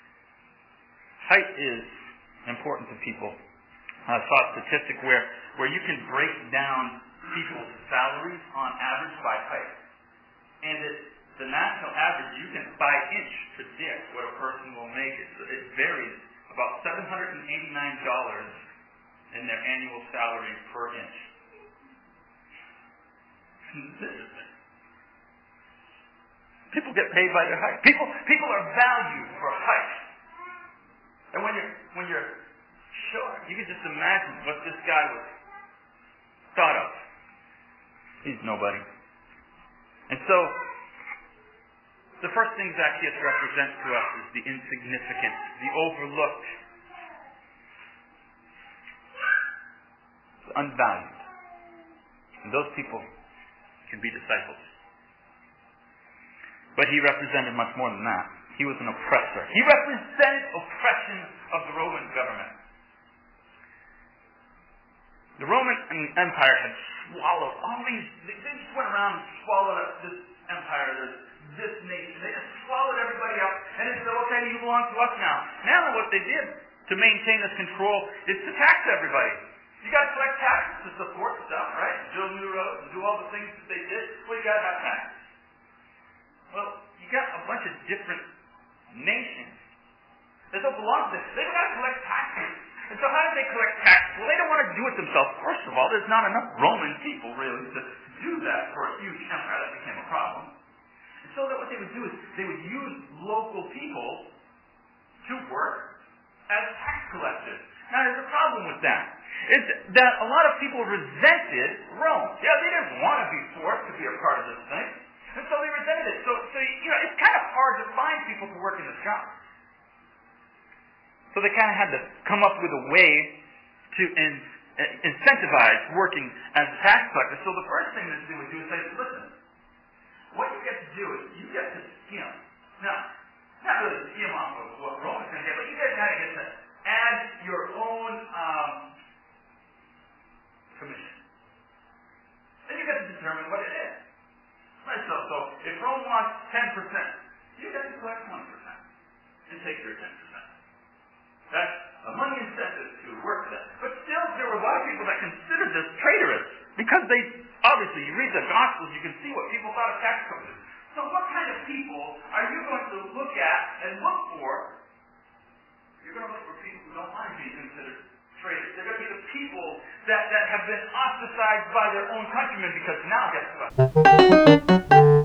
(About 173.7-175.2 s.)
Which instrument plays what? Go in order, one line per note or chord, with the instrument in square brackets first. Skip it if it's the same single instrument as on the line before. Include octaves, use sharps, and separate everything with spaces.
[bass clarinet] C3
D#3
[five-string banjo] G4
[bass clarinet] D#3
[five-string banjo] F#4
[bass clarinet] F#3
[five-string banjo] D#4
[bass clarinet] D#3 [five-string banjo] D4
[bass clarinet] F#3 [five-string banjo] F#4
[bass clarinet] D3 [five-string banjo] G4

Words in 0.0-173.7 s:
Height is important to people. I saw a statistic where, where you can break down people's salaries on average by height. And it, the national average, you can by inch predict what a person will make. It, so it varies about $789 in their annual salary per inch. People get paid by their height. People, people are valued for height. And when you're, when you're short, you can just imagine what this guy was thought of. He's nobody. And so, the first thing Zacchaeus represents to us is the insignificant, the overlooked, the unvalued. And those people can be disciples. But he represented much more than that. He was an oppressor. He represented oppression of the Roman government. The Roman Empire had swallowed all these, they just went around and swallowed up this empire, this, this nation. They just swallowed everybody up and they said, okay, you belong to us now. Now what they did to maintain this control is to tax everybody. You got to collect taxes to support stuff, right? Build new roads and do all the things that they did. Well, you got to have taxes. Well, you got a bunch of different nations that don't belong to this. They've got to collect taxes. And so how did they collect taxes? Well, they don't want to do it themselves. First of all, there's not enough Roman people really to do that for a huge empire. That became a problem. So that what they would do is they would use local people to work as tax collectors. Now, there's a problem with that. Is that a lot of people resented Rome. Yeah, they didn't want to be forced to be a part of this thing. And so they resented it. So, so you know, it's kind of hard to find people to work in this job. So they kind of had to come up with a way to in, incentivize working as a tax collector. So the first thing that they would do is say, listen, what you get to do is you get to skim. Now, not really skim off of what Romans going to get, but you guys kind of get to add your own um, commission. Then you get to determine what it is. Right, so, so if Rome wants 10%, you get to collect 1% and take your 10%. That's a money incentive to work for that. But still, there were a lot of people that considered this traitorous because they obviously you read the Gospels, you can see what people thought of tax collectors. So, what kind of people are you going to look at and look for? You're going to look for people who don't mind being considered traitors. They're going to be the people that, that have been ostracized by their own countrymen because now, guess what?